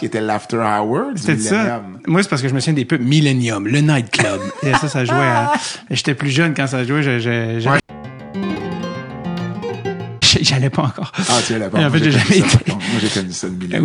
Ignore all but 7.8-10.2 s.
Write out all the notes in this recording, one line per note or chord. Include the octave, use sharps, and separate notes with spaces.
D2
C3
D2
G3
F4
D2 D#4
G#4
G4
F3
G#4
A#3 C5
C3
D2
F3
A#2 D5
G#3
A#4
A#2 G4 G#4
F3 G4
A#2 G#4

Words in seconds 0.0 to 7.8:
était l'After Hour du C'était ça. Millennium. Moi, c'est parce que je me souviens des pubs Millennium, le nightclub. Et ça, ça jouait à... J'étais plus jeune quand ça jouait, je, je, je- Ouais.